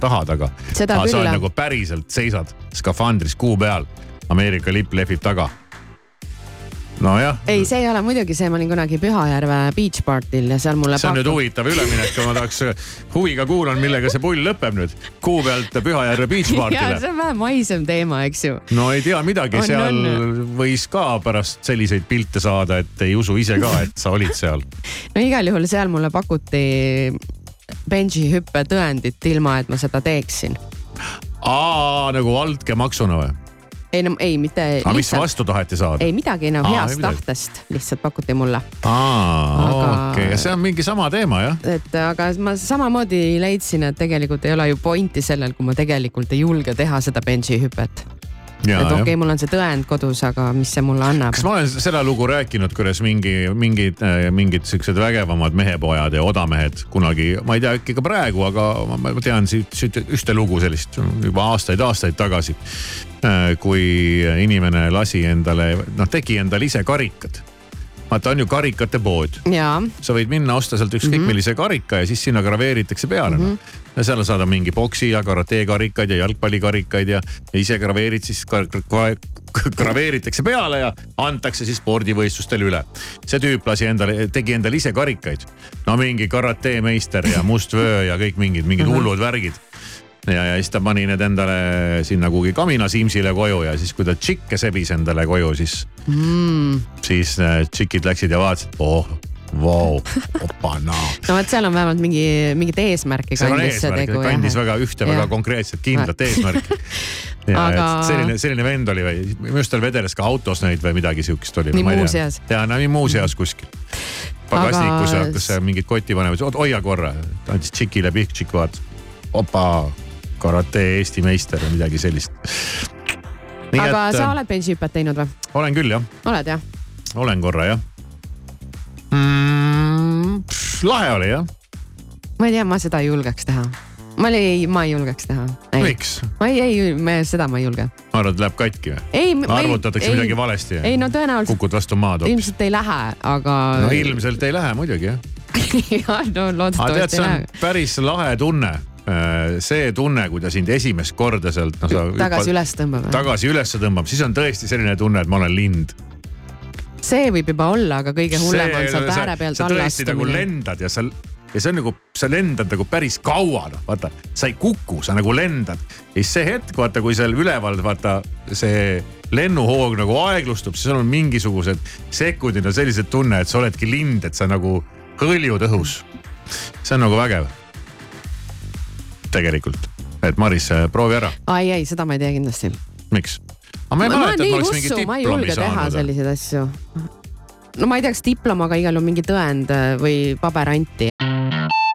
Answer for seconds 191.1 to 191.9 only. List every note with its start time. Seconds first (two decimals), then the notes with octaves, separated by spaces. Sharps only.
191.21 C3
191.51 D#2
191.71 A5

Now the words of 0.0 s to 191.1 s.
tahad, aga. Küll, sa jah. nagu päriselt seisad skafandris kuu peal, Ameerika lipp lehvib taga. nojah, ei, see ei ole muidugi see, ma olin kunagi Pühajärve beach party'l ja seal mulle. see on nüüd huvitav üleminek, ma tahaks huviga kuulan, millega see pull lõpeb nüüd. kuu pealt Pühajärve beach party'le see on vähe maisem teema, eks ju. no ei tea midagi, seal on. võis ka pärast selliseid pilte saada, et ei usu ise ka, et sa olid seal. no igal juhul seal mulle pakuti benži hüppe tõendit, ilma et ma seda teeksin. aa, nagu altkäemaksuna või? Ei no ei, mitte. aga mis vastu taheti saada? ei midagi nagu Aa, heast tahtest lihtsalt pakuti mulle. aa, Aga- okei, see on mingi sama teema jah. et aga ma samamoodi leidsin, et tegelikult ei ole ju pointi sellel, kui ma tegelikult ei julge teha seda benži hüpet. Et okei okay,, mul on see tõend kodus, aga mis see mulle annab kas? ma olen seda lugu rääkinud, kuidas mingi, mingid, mingid siuksed vägevamad mehepojad ja odamehed kunagi, ma ei tea, äkki ka praegu, aga ma- tean siit, siit ühte lugu sellist juba aastaid-aastaid tagasi. kui inimene lasi endale, noh tegi endale ise karikad. vaata, on ju karikate pood sa võid minna osta sealt ükskõik mm -hmm. millise karika ja siis sinna graveeritakse peale mm. -hmm. Ja seal saad mingi boksi ja karate karikaid ja jalgpallikarikaid ja, ja ise graveerid siis ka, ka, graveeritakse peale ja antakse siis spordivõistlustele üle. see tüüp lasi endale, tegi endale ise karikaid. no mingi karate meister ja must vöö ja kõik mingid, mingid mm -hmm. hullud värgid ja, ja siis ta pani need endale sinna kuhugi Kamina Simsile koju ja siis, kui ta tšikke sebis endale koju, siis mm.. siis tšikid läksid ja vaatasid, oh, vau, opanaa. no vot, seal on vähemalt mingi, mingit eesmärki seal on eesmärk, ta kandis väga ühte väga konkreetset kindlat eesmärki. ja Aga- et selline, selline vend oli või, minu arust tal vedeles ka autos neid või midagi sihukest oli. Nii muuseas. ja no nii muuseas kuskil. pagasnikus Aga- hakkas mingit kotti panema, ütles hoia korra, andis tšikile pihk, tšikk vaatas, opa, karate Eesti meister või midagi sellist. aga et, sa oled benži hüpet teinud või? olen küll jah, oled jah? olen korra jah mm,? lahe oli jah. ma ei tea, ma seda ei julgeks teha. ma ei, ma ei julgeks teha. miks? ma ei, ei, me seda ma ei julge. ma arvan, et läheb katki või? arvutatakse ei, midagi valesti. ei no tõenäoliselt. kukud vastu maad hoopis. ilmselt ei lähe, aga. no ilmselt ei lähe muidugi jah jah, no loodetavasti ei lähe. päris lahe tunne äh, see tunne, kui ta sind esimest korda sealt no,. tagasi üles tõmbab. tagasi üles tõmbab, siis on tõesti selline tunne, et ma olen lind see võib juba olla, aga kõige hullem see, on seal pääre pealt alla astumine. sa tõesti nagu lendad ja sa ja see on nagu, sa lendad nagu päris kaua, noh vaata, sa ei kuku, sa nagu lendad. ja siis see hetk, vaata, kui seal üleval vaata see lennuhoog nagu aeglustub, siis on mingisugused sekundid on sellised tunne, et sa oledki lind, et sa nagu hõljud õhus. see on nagu vägev. tegelikult, et Maris, proovi ära. ai, ei, seda ma ei tee kindlasti. miks? aga ma ei mäleta, et ma oleks mingi diplomi saanud. selliseid asju no ma ei tea, kas diplom, aga igal juhul mingi tõend äh, või paber anti